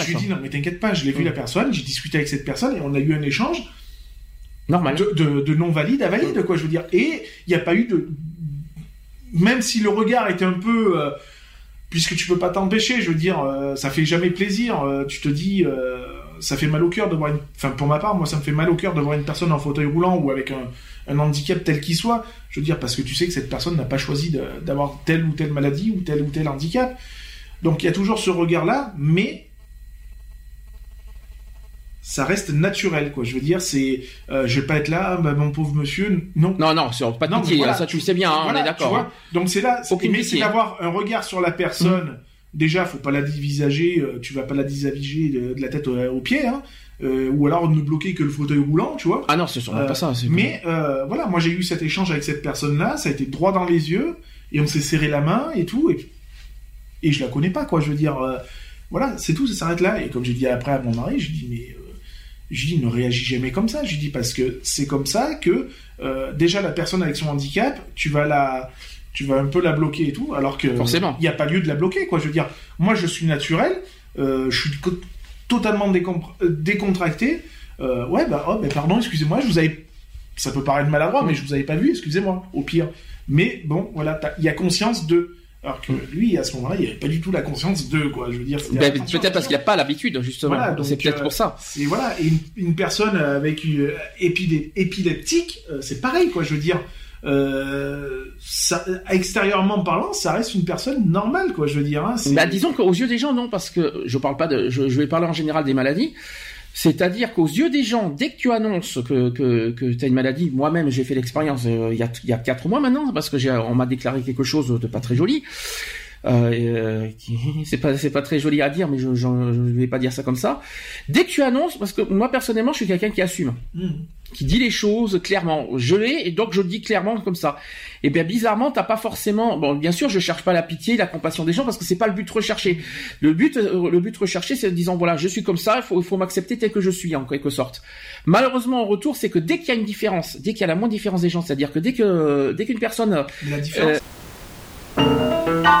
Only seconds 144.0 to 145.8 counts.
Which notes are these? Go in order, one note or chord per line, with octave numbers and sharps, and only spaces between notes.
E1 C#3 A4 F7
B1
E4
E3
A5 C6 D6 F#6 A#6 F#7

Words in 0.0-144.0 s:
Et je lui ai dit non, mais t'inquiète pas, je l'ai vu mm. la personne, j'ai discuté avec cette personne et on a eu un échange. Normal. De, de, non valide à valide, quoi, je veux dire. Et il n'y a pas eu de, même si le regard était un peu, euh, puisque tu peux pas t'empêcher, je veux dire, euh, ça fait jamais plaisir. tu te dis ça fait mal au cœur de voir une, enfin pour ma part, moi ça me fait mal au cœur de voir une personne en fauteuil roulant ou avec un, un handicap tel qu'il soit. Je veux dire parce que tu sais que cette personne n'a pas choisi d'avoir telle ou telle maladie ou tel ou tel handicap. Donc il y a toujours ce regard-là, mais ça reste naturel, quoi. Je veux dire, c'est, euh, je vais pas être là, bah, mon pauvre monsieur, non. Non, non, c'est pas de pitié, ça tu le sais bien, hein, on est d'accord. Hein. Donc c'est là, c'est d'avoir un regard sur la personne. Mmh déjà, faut pas la euh, tu vas pas la divisager de, la tête aux, pieds, hein, euh, ou alors ne bloquer que le fauteuil roulant, tu vois. Ah non, c'est sûrement pas ça. Euh, mais voilà, moi j'ai eu cet échange avec cette personne-là, ça a été droit dans les yeux, et on s'est serré la main et tout, et, et je la connais pas, quoi. Je veux dire, voilà, c'est tout, ça s'arrête là. Et comme j'ai dit après à mon mari, je dis mais je dis ne réagis jamais comme ça. Je dis parce que c'est comme ça que déjà la personne avec son handicap, tu vas la tu vas un peu la bloquer et tout, alors que forcément, il n'y a pas lieu de la bloquer, quoi. Je veux dire, moi, je suis naturel, euh, je suis totalement euh, décontracté. Euh, ouais, bah, oh, bah, pardon, excusez-moi, je vous avais, ça peut paraître maladroit, mais je vous avais pas vu, excusez-moi, au pire. Mais bon, voilà, il y a conscience de. Alors que lui, à ce moment-là, il avait pas du tout la conscience de, quoi. Je veux dire, ben, peut-être parce qu'il n'y a pas l'habitude, justement. c'est peut-être pour ça. Et voilà, et une, personne avec une épileptique, c'est pareil, quoi. Je veux dire, euh, ça, extérieurement parlant, ça reste une personne normale, quoi. Je veux dire. Hein, bah, disons qu'aux yeux des gens, non, parce que je parle pas de, je, vais parler en général des maladies. C'est-à-dire qu'aux yeux des gens, dès que tu annonces que, que, que tu as une maladie, moi-même j'ai fait l'expérience euh, il y, a, il y a quatre mois maintenant, parce que j'ai, on m'a déclaré quelque chose de pas très joli. Euh, euh c'est pas c'est pas très joli à dire, mais je, je, vais pas dire ça comme ça. Dès que tu annonces, parce que moi personnellement, je suis quelqu'un qui assume. Mmh qui dit les choses clairement. Je l'ai et donc je le dis clairement comme ça. Et bien bizarrement, t'as pas forcément. Bon, bien sûr, je cherche pas la pitié, la compassion des gens parce que c'est pas le but recherché. Le but, euh, le but recherché, c'est en disant voilà, je suis comme ça, il faut, il faut m'accepter tel que je suis en quelque sorte. Malheureusement, en retour, c'est que dès qu'il y a une différence, dès qu'il y a la moindre différence des gens, c'est-à-dire que dès que dès qu'une personne, la différence euh,